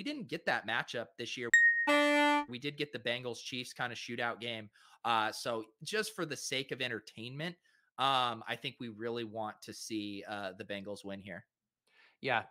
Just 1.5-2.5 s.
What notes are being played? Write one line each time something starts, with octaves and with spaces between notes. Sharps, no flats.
A#6
D4